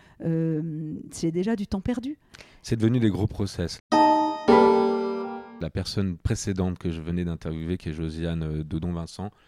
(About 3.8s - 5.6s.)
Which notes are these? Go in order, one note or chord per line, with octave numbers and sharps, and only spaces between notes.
D#4 D#5 A5
G3 A#3 A4 B4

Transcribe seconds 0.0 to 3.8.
euh, c'est déjà du temps perdu. C'est devenu des gros process.